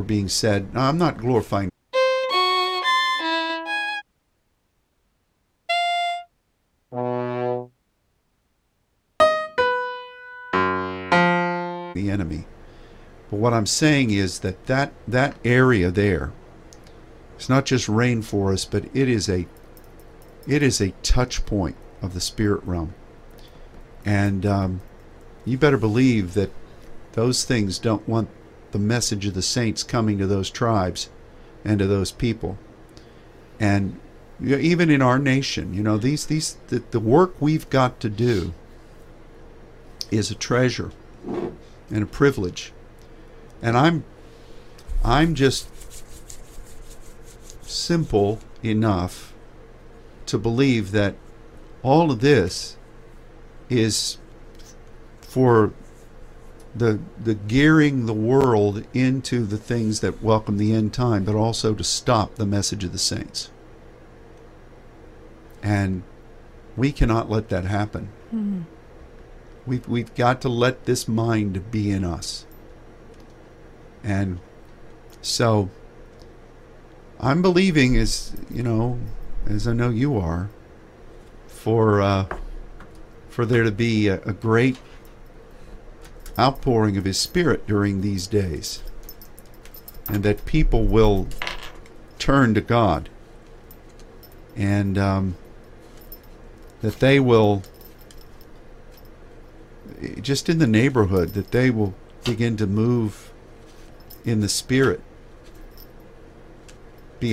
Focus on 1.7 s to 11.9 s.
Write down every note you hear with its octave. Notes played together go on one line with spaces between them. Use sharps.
C5
F#4 C#6
C6 A6
E4
G#5
F5
B2
D#5
B4
F#2
F3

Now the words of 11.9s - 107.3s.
the enemy, but what I'm saying is that that, that area there, it's not just rainforest, but it is a it is a touch point of the spirit realm, and um, you better believe that those things don't want the message of the saints coming to those tribes and to those people. And even in our nation, you know, these these the, the work we've got to do is a treasure and a privilege. And I'm I'm just simple enough to believe that all of this is for the the gearing the world into the things that welcome the end time, but also to stop the message of the saints. And we cannot let that happen. Mhm. We've, we've got to let this mind be in us. And so I'm believing, as you know, as I know you are, for uh, for there to be a, a great outpouring of His Spirit during these days, and that people will turn to God, and um, that they will just in the neighborhood that they will begin to move in the spirit be